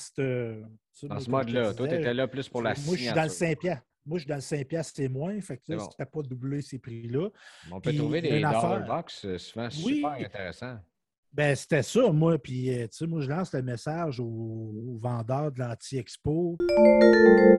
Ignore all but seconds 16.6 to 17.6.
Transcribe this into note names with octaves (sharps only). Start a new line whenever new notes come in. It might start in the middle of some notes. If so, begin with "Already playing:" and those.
Already playing: F4
D5
A3
C5
F4 A#4
A4
G3
C5